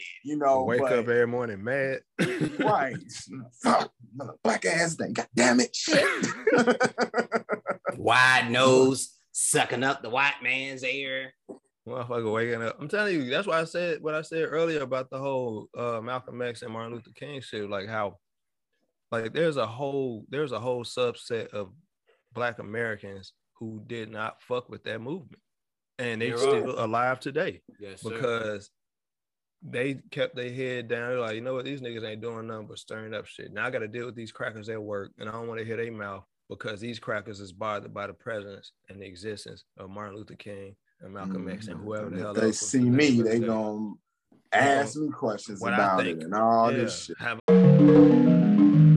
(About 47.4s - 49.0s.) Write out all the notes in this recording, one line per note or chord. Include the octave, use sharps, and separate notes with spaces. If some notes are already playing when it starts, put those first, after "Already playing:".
F#3 A#4
D3
D4
A#4
D4 B4
B3
F3
G#3
D4
D#3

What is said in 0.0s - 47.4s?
it, you know. Wake but- up every morning mad. right. Fuck, mother- black ass thing. God damn it. Shit. Wide nose sucking up the white man's air. Motherfucker waking up. I'm telling you, that's why I said what I said earlier about the whole uh, Malcolm X and Martin Luther King shit. Like how, like there's a whole there's a whole subset of Black Americans who did not fuck with that movement, and they You're still alive today Yes, because they kept their head down. They're like, you know what, these niggas ain't doing nothing but stirring up shit. Now I got to deal with these crackers at work, and I don't want to hear their mouth because these crackers is bothered by the presence and the existence of Martin Luther King and Malcolm X and whoever the hell they see me, they gonna ask me questions What about think. it and all Yeah. this shit. Have